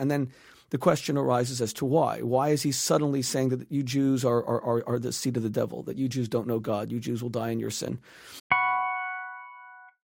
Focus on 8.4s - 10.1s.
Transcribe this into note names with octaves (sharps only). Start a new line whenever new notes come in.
F#5 B5 C#6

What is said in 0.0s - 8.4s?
And then the question arises as to why. Why is he suddenly saying that you Jews are, are, are, the seed of the devil, that you Jews don't know God, you Jews will die in your sin?